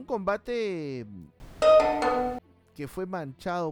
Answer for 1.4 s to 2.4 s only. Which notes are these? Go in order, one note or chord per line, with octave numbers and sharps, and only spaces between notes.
D#5
D3
B3